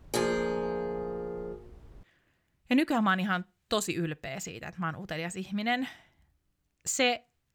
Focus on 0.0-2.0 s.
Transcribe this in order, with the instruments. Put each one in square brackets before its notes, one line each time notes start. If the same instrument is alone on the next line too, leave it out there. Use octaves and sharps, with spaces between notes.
[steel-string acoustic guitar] D2 F3 A#3 G#4